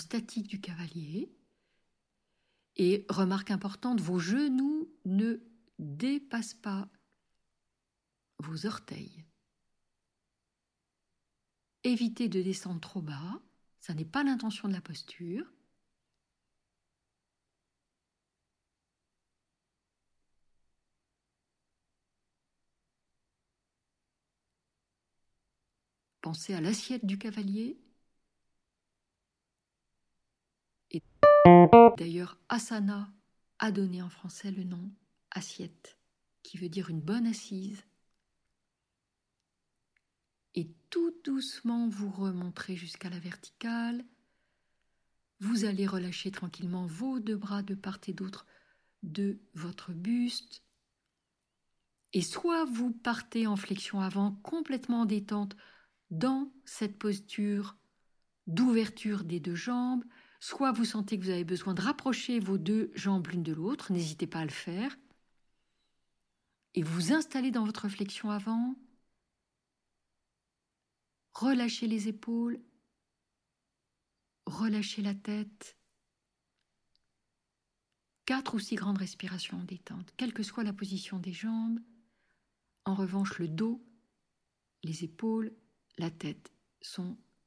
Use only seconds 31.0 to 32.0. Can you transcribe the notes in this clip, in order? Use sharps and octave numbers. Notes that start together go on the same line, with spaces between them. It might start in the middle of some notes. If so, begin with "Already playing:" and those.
D5
F3
A#3